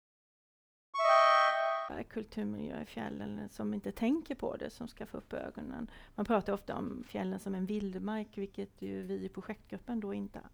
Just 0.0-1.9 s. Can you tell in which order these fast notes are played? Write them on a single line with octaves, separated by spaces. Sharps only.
C#6 E5 D#5 G5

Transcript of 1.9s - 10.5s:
är kulturmiljö i fjällen, som inte tänker på det, som ska få upp ögonen. Man pratar ofta om fjällen som en vildmark, vilket ju vi i projektgruppen då inte